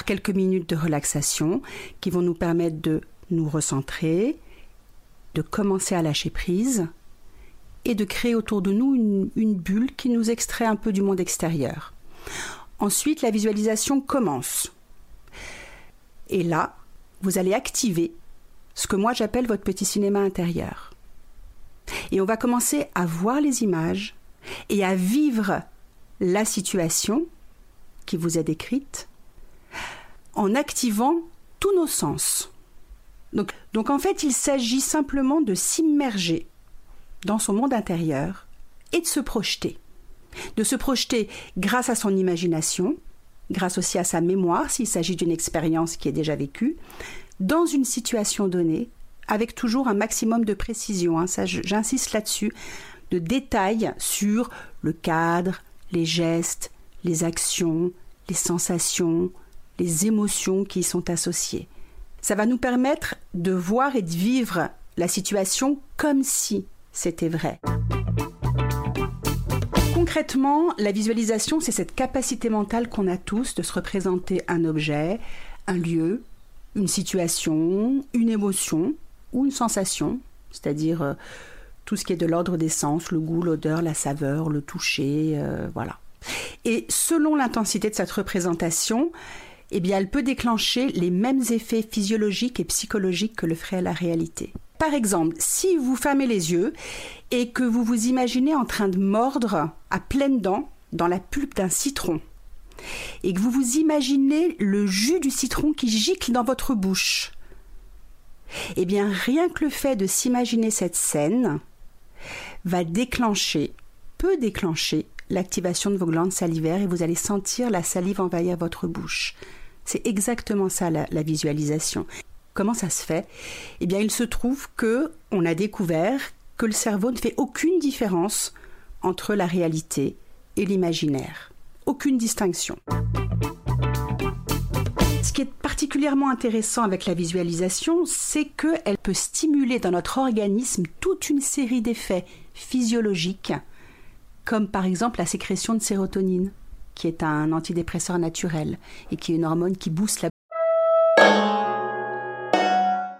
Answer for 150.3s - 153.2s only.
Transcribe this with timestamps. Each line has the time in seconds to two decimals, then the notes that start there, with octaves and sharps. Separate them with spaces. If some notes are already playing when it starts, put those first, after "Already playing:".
150.52 E5
151.17 G#3 A3 C#5
151.60 D2 B2 G#4
152.53 F#3 G3 C#4 F#4